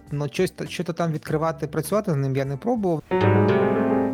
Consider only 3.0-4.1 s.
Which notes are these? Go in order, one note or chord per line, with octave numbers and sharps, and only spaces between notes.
F#3
G#2 G3
G#3
C3 A3
G#3
A3
G#3